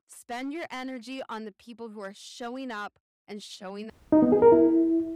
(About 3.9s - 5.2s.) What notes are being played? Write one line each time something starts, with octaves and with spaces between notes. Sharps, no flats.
D#4
B3
G#4
A#4
E4